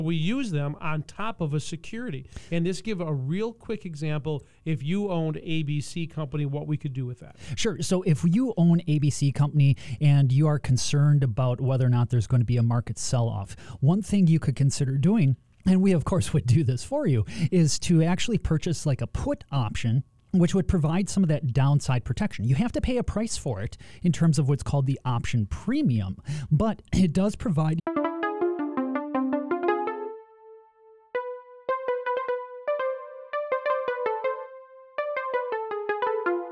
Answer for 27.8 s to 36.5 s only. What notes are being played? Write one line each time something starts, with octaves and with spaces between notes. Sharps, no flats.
E4
D4
E4
G#4
F4
D4
C4
D4
C4
D4
F4
F4
G#4
A4
B4
C5
B4
B4
C5
B4
D5
C5
D5
C5
D5
C5
B4
A4
C5
D5
C5
B4
A4
G#4
G#4
B4
A4
F4